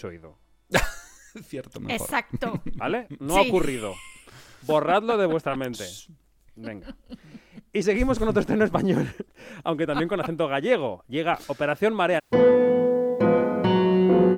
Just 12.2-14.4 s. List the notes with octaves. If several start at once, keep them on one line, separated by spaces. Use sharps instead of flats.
F3 A3 B3 F4
F3 G#3 B3 F4 G#4 B4
F#3
F3 G#3 B3 F4 B4